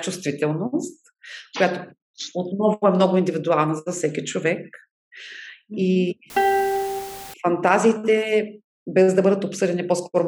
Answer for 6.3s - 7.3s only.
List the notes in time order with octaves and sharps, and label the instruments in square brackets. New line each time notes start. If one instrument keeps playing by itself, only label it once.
[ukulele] G4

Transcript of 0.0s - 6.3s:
чувствителност, която отново е много индивидуална за всеки човек. И